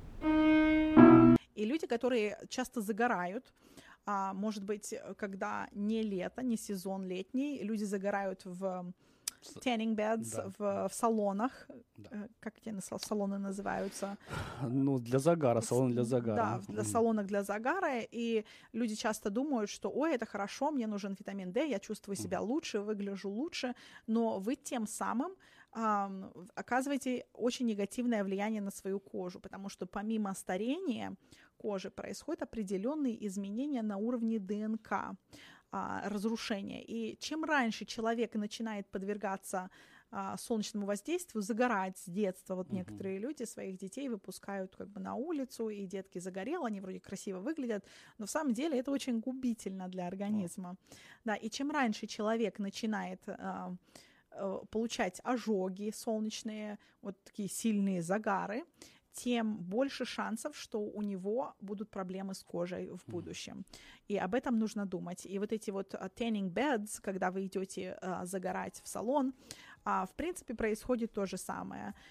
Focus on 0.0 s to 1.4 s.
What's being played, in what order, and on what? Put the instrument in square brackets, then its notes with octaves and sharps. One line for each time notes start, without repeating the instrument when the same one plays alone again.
[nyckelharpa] D#4
[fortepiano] B2 E4